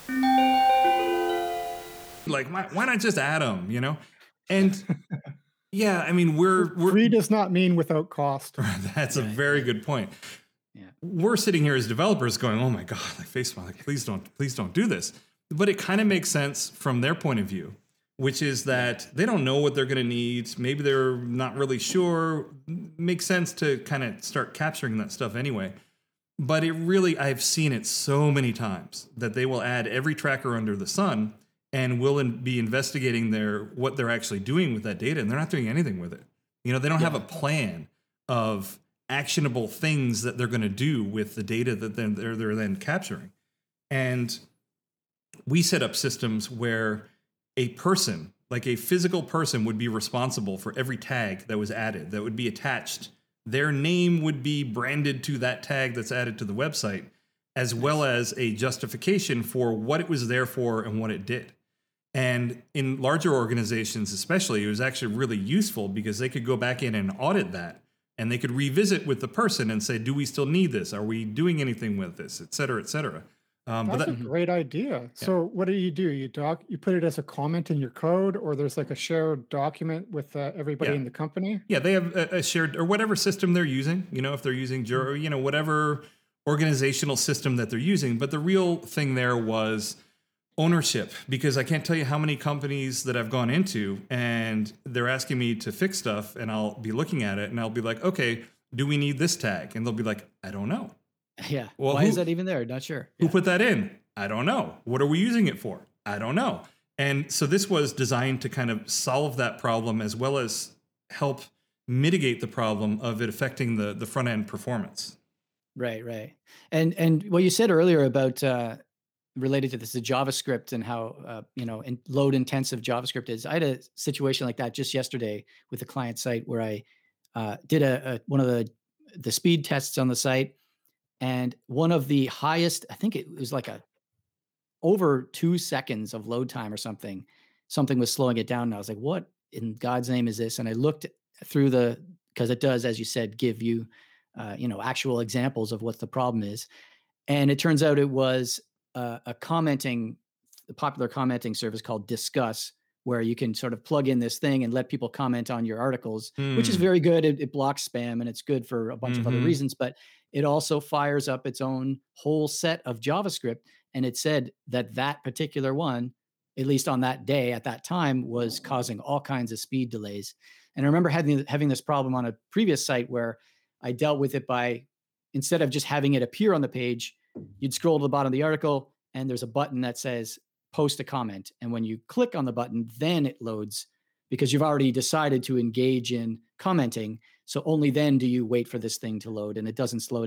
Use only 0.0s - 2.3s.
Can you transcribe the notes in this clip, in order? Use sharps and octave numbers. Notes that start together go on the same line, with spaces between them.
C4
G5
C5
G5
C5
F4
A4
F5
F5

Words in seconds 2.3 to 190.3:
like, why, why not just add them? You know, and yeah, I mean, we're, we're free does not mean without cost. That's a very good point. Yeah. We're sitting here as developers going, "Oh my god, like Facebook, like please don't, please don't do this." But it kind of makes sense from their point of view which is that they don't know what they're going to need. Maybe they're not really sure. Makes sense to kind of start capturing that stuff anyway. But it really, I've seen it so many times that they will add every tracker under the sun and will in, be investigating their what they're actually doing with that data, and they're not doing anything with it. You know, they don't yeah. have a plan of actionable things that they're going to do with the data that they're, they're then capturing. And we set up systems where a person, like a physical person, would be responsible for every tag that was added, that would be attached. Their name would be branded to that tag that's added to the website, as well as a justification for what it was there for and what it did. And in larger organizations, especially, it was actually really useful because they could go back in and audit that and they could revisit with the person and say, do we still need this? Are we doing anything with this, et cetera, et cetera. Um, That's that, a great idea. Yeah. So, what do you do? You doc, you put it as a comment in your code, or there's like a shared document with uh, everybody yeah. in the company. Yeah, they have a, a, shared or whatever system they're using. You know, if they're using Jira, you know, whatever organizational system that they're using. But the real thing there was ownership, because I can't tell you how many companies that I've gone into, and they're asking me to fix stuff, and I'll be looking at it, and I'll be like, okay, do we need this tag? And they'll be like, I don't know. Yeah. Well, Why who, is that even there? Not sure. Who yeah. put that in? I don't know. What are we using it for? I don't know. And so this was designed to kind of solve that problem as well as help mitigate the problem of it affecting the the front end performance. Right, right. And and what you said earlier about uh, related to this the JavaScript and how uh, you know in load intensive JavaScript is. I had a situation like that just yesterday with a client site where I uh, did a, a one of the the speed tests on the site. And one of the highest i think it was like a over two seconds of load time or something something was slowing it down. And i was like what in god's name is this? And i looked through the because it does as you said give you uh, you know actual examples of what the problem is. And it turns out it was uh, a commenting a popular commenting service called Disqus, where you can sort of plug in this thing and let people comment on your articles, mm. which is hmm. very good. It, it, blocks spam and it's good for a bunch mm-hmm. of other mm-hmm. reasons, but it also fires up its own whole set of JavaScript. And it said that that particular one, at least on that day at that time, was causing all kinds of speed delays. And I remember having, having this problem on a previous site where I dealt with it by instead of just having it appear on the page, you'd scroll to the bottom of the article and there's a button that says post a comment. And when you click on the button, then it loads because you've already decided to engage in commenting. So only then do you wait for this thing to load and it doesn't slow